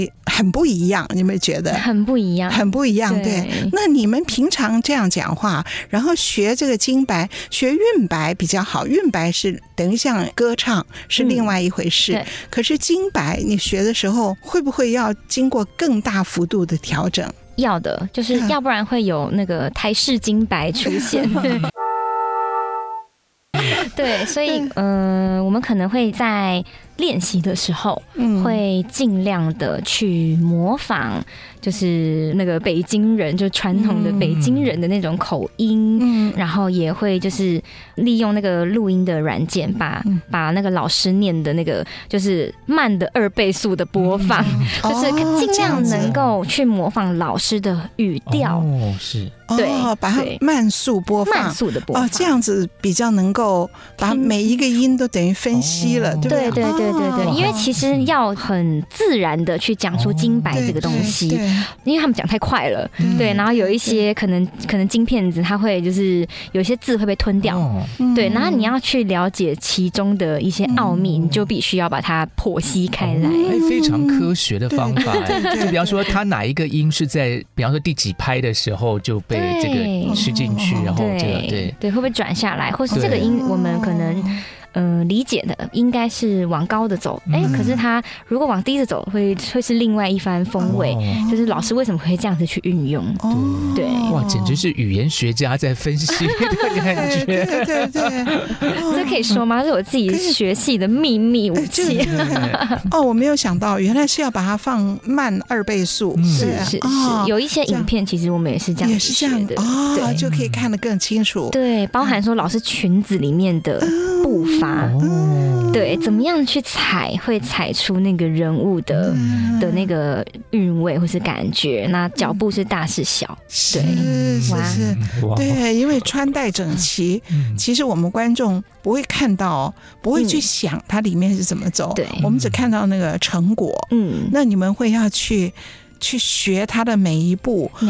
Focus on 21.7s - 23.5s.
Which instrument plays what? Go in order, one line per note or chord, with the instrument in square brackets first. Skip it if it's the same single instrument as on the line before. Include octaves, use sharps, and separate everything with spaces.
[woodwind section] G4 A#4 D5 E5 A5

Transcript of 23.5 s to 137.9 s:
对，所以呃，我们可能会在。练习的时候，会尽量的去模仿，就是那个北京人，就传统的北京人的那种口音，嗯，然后也会就是利用那个录音的软件，把把那个老师念的那个就是慢的二倍速的播放，就是尽量能够去模仿老师的语调。哦，是，对，把它慢速播放，慢速的播放，哦，这样子比较能够把每一个音都等于分析了，对不对？对对。对对对，因为其实要很自然的去讲出金白这个东西，因为他们讲太快了，对，然后有一些可能可能金片子它会就是有些字会被吞掉，对，然后你要去了解其中的一些奥秘，你就必须要把它剖析开来，非常科学的方法，就比方说他哪一个音是在，比方说第几拍的时候就被这个吃进去，然后这个对对。会不会转下来，或是这个音我们可能。呃理解的应该是往高的走，哎、嗯，可是他如果往低的走，会会是另外一番风味。哦、就是老师为什么会这样子去运用？哦、对，哇，简直是语言学家在分析的感觉。对 对对，对， 这可以说吗？这是我自己学系的秘密武器。哦，我没有想到，原来是要把它放慢二倍速。是是是，有一些影片其实我们也是这样，也是这样。的。啊，就可以看得更清楚。对，包含说老师裙子里面的步伐，对，怎么样去踩会踩出那个人物的的那个韵味或是感觉。那脚步是大是小，对，是是。是，对，因为穿戴整齐，其实我们观众不会看到，不会去想它里面是怎么走，对，我们只看到那个成果。嗯，那你们会要去。去学他的每一步。